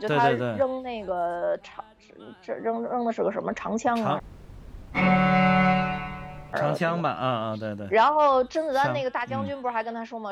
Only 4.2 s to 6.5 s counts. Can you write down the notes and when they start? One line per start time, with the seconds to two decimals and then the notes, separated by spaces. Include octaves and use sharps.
4.95 D3 F#3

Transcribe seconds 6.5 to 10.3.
长长枪吧，啊啊，对对。然后甄子丹那个大将军不是还跟他说吗？